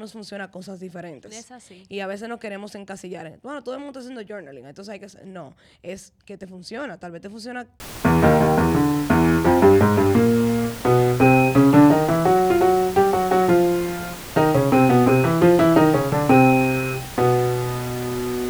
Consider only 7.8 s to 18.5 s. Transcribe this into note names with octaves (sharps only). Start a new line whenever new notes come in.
E2 E3
D#2 D#3
D#2 D#3
E2 E3
D3
E2 E3
F2 F3
G2 G3
G#2 G#3
G2 G3
A#2 A#3
B2 B3
C3 C4
C#3 C#4
D3 D4
D#3 D#4
E3 E4
F#3 F#4
F4
F#3 F#4
G3 G4
F#3 F#4
F#3 F#4
F3 F4
D#3 D#4
C#3 C#4
C3 C4
B2 B3
C3 C4
E3 E4
F3 F4
E3 E4
D#3 D#4
C#3 C#4
D3 D4
C3 C4
B2 B3